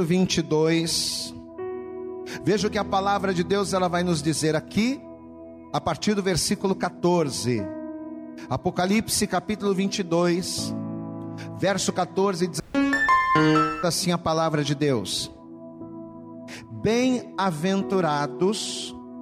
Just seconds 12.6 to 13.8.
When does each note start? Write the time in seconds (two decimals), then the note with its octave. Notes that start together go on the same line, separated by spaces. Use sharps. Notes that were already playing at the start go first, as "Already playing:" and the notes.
12.74 C#4
12.93 A6
13.09 C6
13.35 D#3
13.55 E6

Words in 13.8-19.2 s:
assim a palavra de Deus: Bem-aventurados